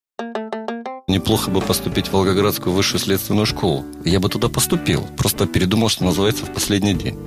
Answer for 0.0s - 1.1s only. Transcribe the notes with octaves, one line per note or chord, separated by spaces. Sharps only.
A#3
A3
A3
A#3
C4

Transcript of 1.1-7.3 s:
неплохо бы поступить в Волгоградскую высшую следственную школу. Я бы туда поступил. Просто передумал, что называется, в последний день.